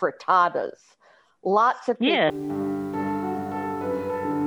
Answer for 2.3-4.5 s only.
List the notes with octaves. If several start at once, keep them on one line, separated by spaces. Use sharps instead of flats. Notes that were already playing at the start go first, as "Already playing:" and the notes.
Already playing: D3 G4
G2 G4
G2 A4
F#4
G2
A4
F#2 B4
B4
A4
D3